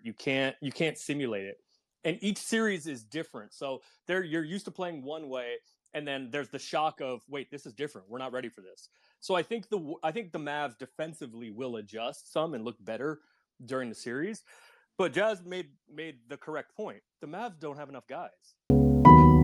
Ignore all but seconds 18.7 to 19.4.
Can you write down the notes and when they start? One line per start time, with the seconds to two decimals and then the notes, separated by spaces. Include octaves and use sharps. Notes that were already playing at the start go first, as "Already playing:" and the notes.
Already playing: C#2 C#3 B3
19.05 D#2 D#3 F#3 B3 B5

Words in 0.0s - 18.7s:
You can't you can't simulate it. And each series is different. So there you're used to playing one way and then there's the shock of wait this is different. We're not ready for this. So i think the i think the mavs defensively will adjust some and look better during the series. But jazz made made the correct point. The mavs don't have enough guys.